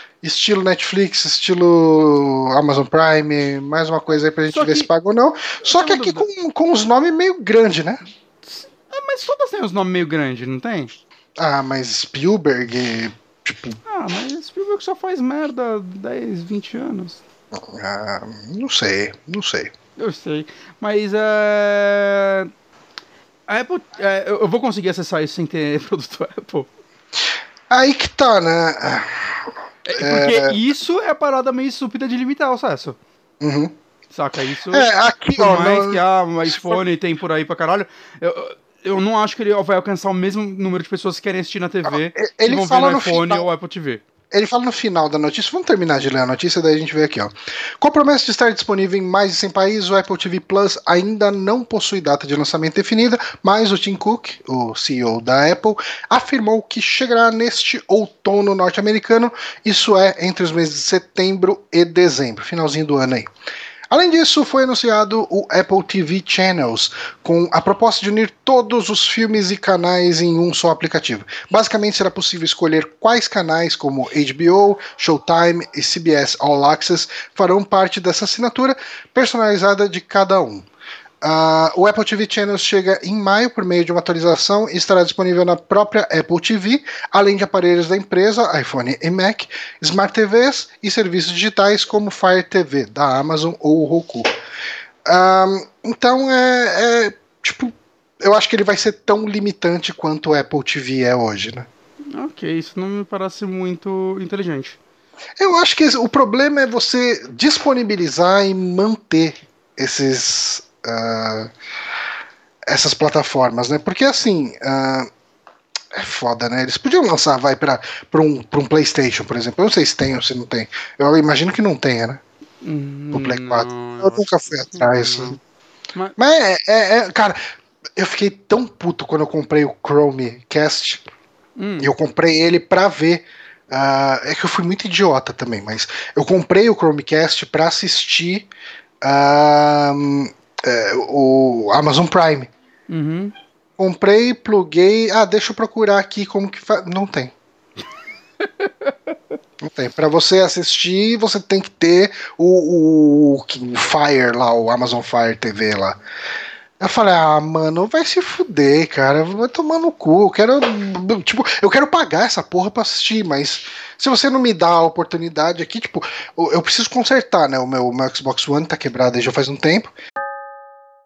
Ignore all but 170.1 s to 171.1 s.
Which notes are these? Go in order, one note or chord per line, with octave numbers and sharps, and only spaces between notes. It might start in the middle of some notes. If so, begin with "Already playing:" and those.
C#5 G#5 D#6 G6 A6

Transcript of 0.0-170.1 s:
estilo Netflix, estilo Amazon Prime, mais uma coisa aí pra gente Só ver que... se paga ou não. Só que aqui com, com os nomes meio grandes, né? Ah, mas todas têm os nomes meio grandes, não tem? Ah, mas Spielberg, tipo. Ah, mas Spielberg só faz merda há 10, 20 anos. Ah, não sei, não sei. Eu sei. Mas é. A Apple. É, eu vou conseguir acessar isso sem ter produto Apple. Aí que tá, né? Porque é... isso é a parada meio estúpida de limitar o acesso. Uhum. Saca? Isso. É, aqui, por ó, mais que ah, um iPhone for... tem por aí pra caralho. Eu, eu não acho que ele vai alcançar o mesmo número de pessoas que querem assistir na TV ele que vão fala ver no, no iPhone final... ou Apple TV ele fala no final da notícia, vamos terminar de ler a notícia, daí a gente vê aqui, ó. Com a promessa de estar disponível em mais de 100 países, o Apple TV Plus ainda não possui data de lançamento definida, mas o Tim Cook, o CEO da Apple, afirmou que chegará neste outono norte-americano, isso é, entre os meses de setembro e dezembro, finalzinho do ano aí. Além disso, foi anunciado o Apple TV Channels, com a proposta de unir todos os filmes e canais em um só aplicativo. Basicamente, será possível escolher quais canais, como HBO, Showtime e CBS All Access, farão parte dessa assinatura personalizada de cada um. Uh, o Apple TV Channels chega em maio por meio de uma atualização e estará disponível na própria Apple TV, além de aparelhos da empresa, iPhone e Mac, Smart TVs e serviços digitais como Fire TV da Amazon ou Roku. Uh, então é, é, tipo, eu acho que ele vai ser tão limitante quanto o Apple TV é hoje, né? Ok, isso não me parece muito inteligente. Eu acho que o problema é você disponibilizar e manter esses uh, essas plataformas, né? Porque assim. Uh, é foda, né? Eles podiam lançar, vai, pra, pra, um, pra um PlayStation, por exemplo. Eu não sei se tem ou se não tem. Eu imagino que não tenha, né? Hum, o Play 4. Não, eu nunca fui atrás. Não. Mas, Mas é, é, é, Cara, eu fiquei tão puto quando eu comprei o Chromecast. Hum. E eu comprei ele pra ver. Uh, é que eu fui muito idiota também, mas eu comprei o Chromecast pra assistir. Uh, é, o Amazon Prime. Uhum. Comprei, pluguei. Ah, deixa eu procurar aqui como que faz. Não tem. Não tem. Pra você assistir, você tem que ter o, o, o, Fire lá, o Amazon Fire TV lá. Eu falei, ah, mano, vai se fuder, cara. Vai tomar no cu. Eu quero. Tipo, eu quero pagar essa porra pra assistir, mas se você não me dá a oportunidade aqui, tipo, eu preciso consertar, né? O meu, meu Xbox One tá quebrado aí já faz um tempo.